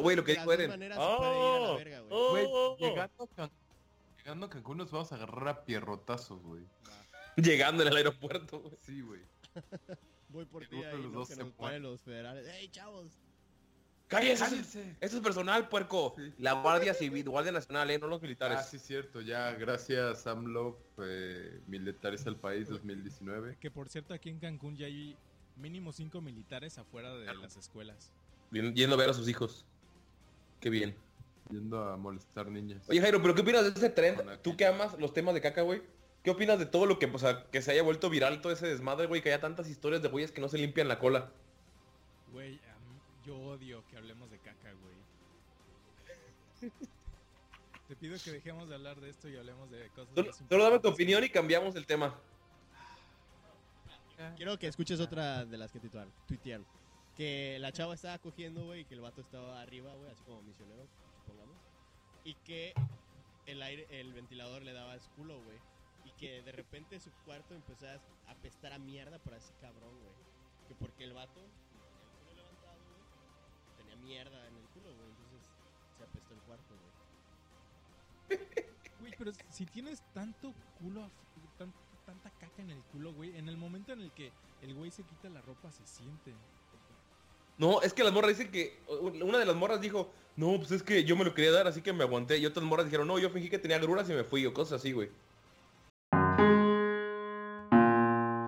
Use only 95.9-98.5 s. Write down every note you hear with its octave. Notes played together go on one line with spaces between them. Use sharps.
F#2
G#3
A#2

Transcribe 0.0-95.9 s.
Güey, lo que dijo Eren. ir a la ¡Oh! verga, güey. ¡Oh! Güey, llegando a, Can- llegando a Cancún nos vamos a agarrar a pierrotazos, güey. Llegando en el aeropuerto, güey. Sí, güey. Voy por ti ahí, los ¿no? dos Que nos paren los federales. ¡Ey, chavos! ¡Cállese! ¡Cállense! Eso es personal, puerco. Sí. La Guardia Civil, Guardia Nacional, eh, no los militares. Ah, sí, cierto. Ya, gracias, AMLO, eh, Militares al País 2019. Que por cierto, aquí en Cancún ya hay mínimo cinco militares afuera de las escuelas. Yendo a ver a sus hijos. Qué bien. Yendo a molestar niñas. Oye, Jairo, ¿pero qué opinas de ese trend? Tú que amas los temas de caca, güey. ¿Qué opinas de todo lo que, o sea, que se haya vuelto viral todo ese desmadre, güey? Que haya tantas historias de güeyes que no se limpian la cola. Güey, mí- yo odio que hablemos de caca, güey. Te pido que dejemos de hablar de esto y hablemos de cosas Solo, solo dame tu opinión y cambiamos el tema. Quiero que escuches otra de las que tuitearon. tuitearon. Que la chava estaba cogiendo, güey, y que el vato estaba arriba, güey, así como misionero, supongamos. Y que el aire, el ventilador le daba su culo, güey. Y que de repente su cuarto empezó a apestar a mierda por así cabrón, güey. Que porque el vato el culo levantado, güey, tenía mierda en el culo, güey. Entonces se apestó el cuarto, güey. Güey, pero si tienes tanto culo, tan- tanta caca en el culo, güey, en el momento en el que el güey se quita la ropa se siente. No, es que las morras dicen que... Una de las morras dijo, no, pues es que yo me lo quería dar, así que me aguanté. Y otras morras dijeron, no, yo fingí que tenía agruras y me fui, o cosas así, güey.